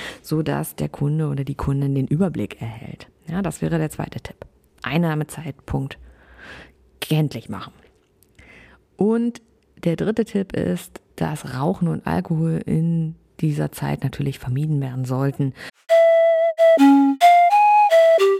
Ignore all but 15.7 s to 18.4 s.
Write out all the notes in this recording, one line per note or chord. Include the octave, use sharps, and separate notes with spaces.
E5
E5
C#4
F5
G#5
E5
G4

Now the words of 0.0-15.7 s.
so dass der Kunde oder die Kundin den Überblick erhält. Ja, das wäre der zweite Tipp. Einnahmezeitpunkt kenntlich machen. Und der dritte Tipp ist, dass Rauchen und Alkohol in dieser Zeit natürlich vermieden werden sollten,